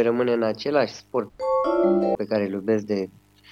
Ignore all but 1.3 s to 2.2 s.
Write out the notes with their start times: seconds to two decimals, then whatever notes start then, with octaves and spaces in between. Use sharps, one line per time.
1.40 C5 A5 C#6
1.64 D4 E4 F4 C#5 D5 E5
1.83 G3
2.01 G#4 A#4 C5 D5 E5 G5